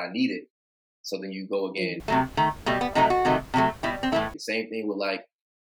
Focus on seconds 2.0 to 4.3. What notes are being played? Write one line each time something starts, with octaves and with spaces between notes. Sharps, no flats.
C3 F#3 A3
D#3 A3
B2 G3 A3
B3
C3 F#3 A3 D#4
F#4
C3 D#3 F#3 A3
C3 D#3 F#3 A3
B2 G3 E4
C4
A2 E3 A3 E4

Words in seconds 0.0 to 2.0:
I need it. So then you go again.